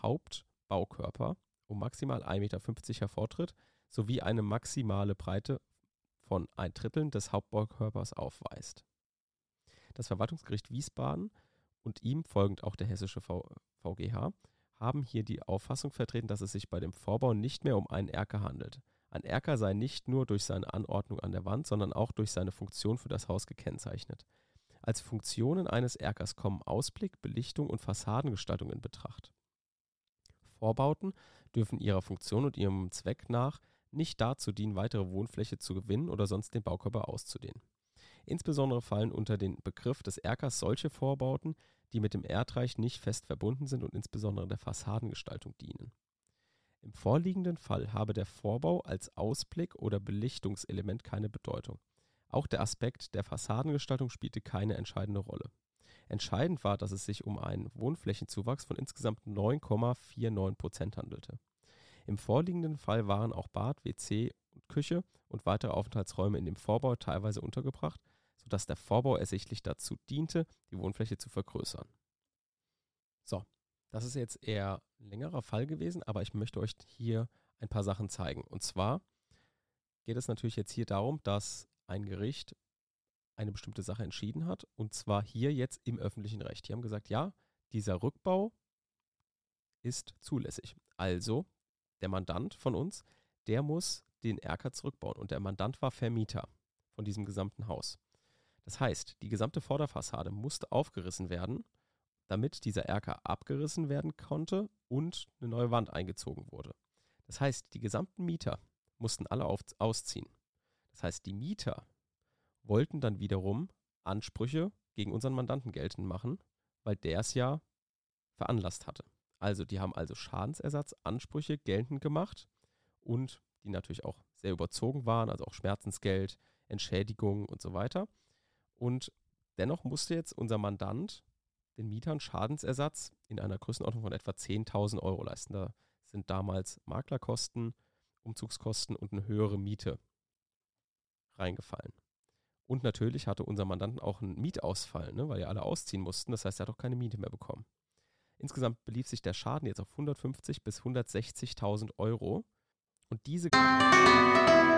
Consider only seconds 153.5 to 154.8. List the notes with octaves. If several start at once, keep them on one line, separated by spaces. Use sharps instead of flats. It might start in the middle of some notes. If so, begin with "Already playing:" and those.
C4
D5
F#4
B3
E5
E4